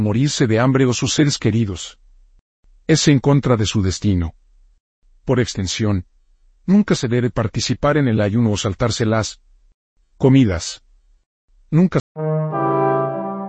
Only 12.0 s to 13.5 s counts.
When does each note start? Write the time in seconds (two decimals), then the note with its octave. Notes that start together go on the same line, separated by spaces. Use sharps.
12.17 D#3
12.51 C#3 F3 G3 E4 G4
13.15 G3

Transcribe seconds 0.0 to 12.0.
morirse de hambre o sus seres queridos. Es en contra de su destino. Por extensión, nunca se debe participar en el ayuno o saltarse las comidas. Nunca